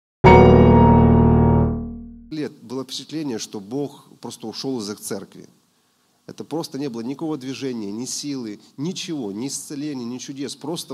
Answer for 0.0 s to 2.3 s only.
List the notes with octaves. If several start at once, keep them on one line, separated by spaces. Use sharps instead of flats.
D#1 F#3 A#3 B3 A#5 C#7